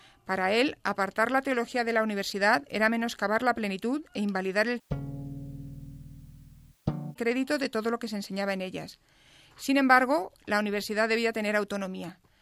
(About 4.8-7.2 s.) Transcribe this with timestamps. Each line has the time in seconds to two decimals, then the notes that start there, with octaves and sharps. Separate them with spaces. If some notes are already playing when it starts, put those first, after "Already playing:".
4.90 D#1 C#3 C#4
6.87 D3 F3 F#3 A#3